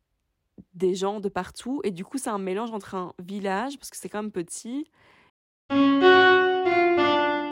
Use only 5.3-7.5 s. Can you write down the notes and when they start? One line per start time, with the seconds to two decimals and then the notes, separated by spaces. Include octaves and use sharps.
5.70 C#4
6.02 F#4
6.66 F4
6.98 D4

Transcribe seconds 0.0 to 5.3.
des gens de partout. Et du coup, c'est un mélange entre un village, parce que c'est quand même petit,